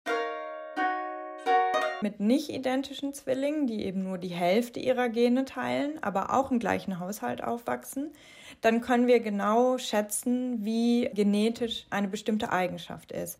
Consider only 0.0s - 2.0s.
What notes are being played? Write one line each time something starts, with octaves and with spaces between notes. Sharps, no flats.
D#4 A#4 C#5 F5
D#4 F#4 C#5
F#4 A#4 C#5
D#5
F5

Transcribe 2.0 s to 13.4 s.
mit nicht identischen Zwillingen, die eben nur die Hälfte ihrer Gene teilen, aber auch im gleichen Haushalt aufwachsen, dann können wir genau schätzen, wie genetisch eine bestimmte Eigenschaft ist.